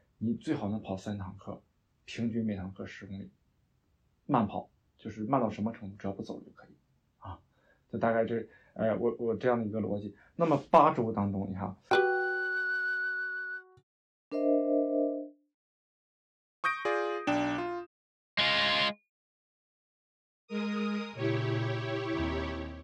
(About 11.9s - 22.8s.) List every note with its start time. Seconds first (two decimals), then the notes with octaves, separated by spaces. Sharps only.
11.91 F#4 G4 B4 G5 F#6
14.32 D4 A#4 C5 D#5 E5
16.64 C#6 D#6 G6 A#6 D7
16.85 F4 G#4 D5
17.27 B1 D4 G5 E7
17.58 F4
18.38 G#3 F4
20.48 G#3 A#4 D#6
21.15 A#2 C#3 E4 G4 C#5
22.14 D#2 C4